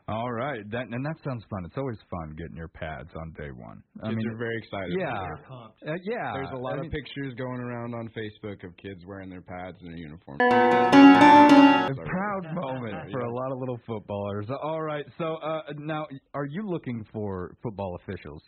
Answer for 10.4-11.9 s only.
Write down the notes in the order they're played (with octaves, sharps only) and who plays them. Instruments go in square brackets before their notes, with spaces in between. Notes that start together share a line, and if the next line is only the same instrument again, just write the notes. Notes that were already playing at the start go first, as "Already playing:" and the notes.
Already playing: [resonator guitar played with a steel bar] B3
A#2
F#3
F#3 C#4
A#2
D4
A#2
C#4
F#3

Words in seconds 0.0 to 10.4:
All right, that and that sounds fun. It's always fun getting your pads on day one. I Kids mean, are very excited. Yeah, uh, yeah. There's a lot I mean, of pictures going around on Facebook of kids wearing their pads and their uniforms.